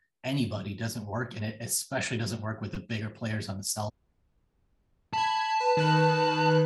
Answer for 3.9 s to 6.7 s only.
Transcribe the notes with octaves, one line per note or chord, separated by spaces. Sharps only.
A5 B5 G#6
B4
D#3 B4 F#6